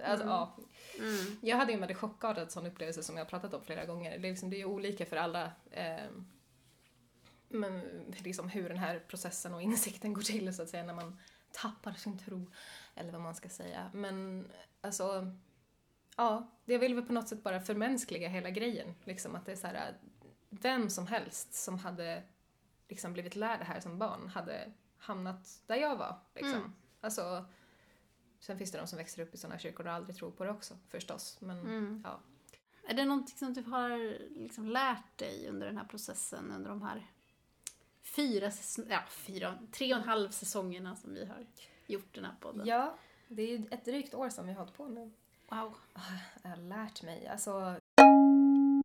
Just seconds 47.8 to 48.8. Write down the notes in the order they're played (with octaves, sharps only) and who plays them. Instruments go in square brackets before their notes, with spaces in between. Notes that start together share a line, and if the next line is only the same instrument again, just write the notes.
[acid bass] C#4 [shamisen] D#5 G#5